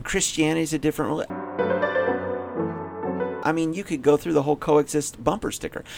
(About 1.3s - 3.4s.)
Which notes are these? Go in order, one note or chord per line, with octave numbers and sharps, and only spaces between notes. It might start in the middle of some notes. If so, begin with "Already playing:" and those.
Already playing: G2 F#3 C4
G2 F#3 A3 B4
C5
D5
C5
F#2 F#3 B3 B4
F#2 E3 A3
F#2 F#3 C4 A4
B4